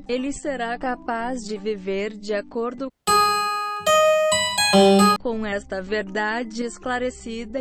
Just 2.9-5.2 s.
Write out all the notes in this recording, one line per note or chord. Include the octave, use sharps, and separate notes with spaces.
G#4
D#5
B5
G#5
G3
G#4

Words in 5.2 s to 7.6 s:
com esta verdade esclarecida